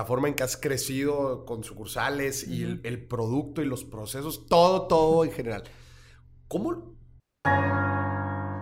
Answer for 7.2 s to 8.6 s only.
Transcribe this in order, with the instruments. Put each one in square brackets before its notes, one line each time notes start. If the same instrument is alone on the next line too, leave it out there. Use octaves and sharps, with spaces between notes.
[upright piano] G1 [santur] C#4 G#5 A#5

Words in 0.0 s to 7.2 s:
forma en que has crecido con sucursales y el, el producto y los procesos, todo, todo en general. ¿Cómo?